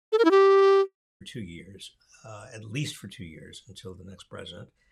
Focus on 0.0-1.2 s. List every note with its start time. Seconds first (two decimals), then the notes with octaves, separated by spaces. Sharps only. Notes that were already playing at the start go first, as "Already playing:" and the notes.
0.12 A4
0.19 A#4
0.25 E4
0.31 G4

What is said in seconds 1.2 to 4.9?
two years, uh, at least for two years until the next president.